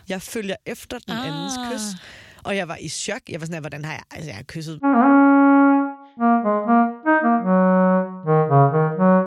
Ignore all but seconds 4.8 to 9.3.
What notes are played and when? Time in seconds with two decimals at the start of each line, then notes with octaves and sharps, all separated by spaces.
4.83 C#4
4.94 A#3
5.04 C#4
6.20 A#3
6.42 G#3
6.66 A#3
7.06 D#4
7.23 A#3
7.40 F#3
8.26 D#3
8.49 C#3
8.71 D#3
8.94 F#3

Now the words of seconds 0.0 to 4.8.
jeg følger efter den Ah. andens kys. Og jeg var i chok. Jeg var sådan her, hvordan har jeg... Altså jeg har kysset...